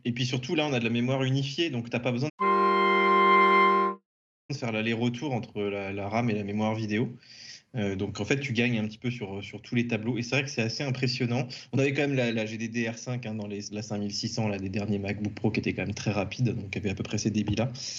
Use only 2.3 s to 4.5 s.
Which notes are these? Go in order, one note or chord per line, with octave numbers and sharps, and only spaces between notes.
G3 F4 A#4 C6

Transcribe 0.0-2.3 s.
Et puis surtout, là, on a de la mémoire unifiée, donc tu n'as pas besoin